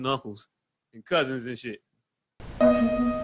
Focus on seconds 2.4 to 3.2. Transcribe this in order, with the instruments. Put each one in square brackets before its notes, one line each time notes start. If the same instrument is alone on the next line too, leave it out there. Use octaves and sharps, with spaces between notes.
[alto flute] B3 [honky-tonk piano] D#5
[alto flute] A#3
B3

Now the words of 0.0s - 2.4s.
and uncles and cousins and shit.